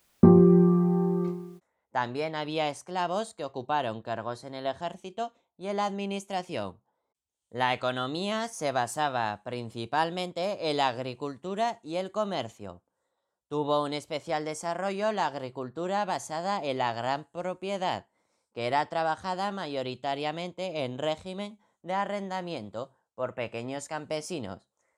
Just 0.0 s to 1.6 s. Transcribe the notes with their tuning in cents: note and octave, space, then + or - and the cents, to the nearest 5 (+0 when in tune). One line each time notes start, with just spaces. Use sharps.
F3 +15 G4 +0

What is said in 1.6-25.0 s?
También había esclavos que ocuparon cargos en el ejército y en la administración. La economía se basaba principalmente en la agricultura y el comercio. Tuvo un especial desarrollo la agricultura basada en la gran propiedad, que era trabajada mayoritariamente en régimen de arrendamiento por pequeños campesinos.